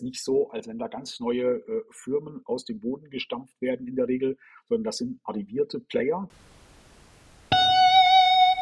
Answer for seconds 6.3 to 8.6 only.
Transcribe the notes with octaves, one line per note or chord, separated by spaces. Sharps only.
F#5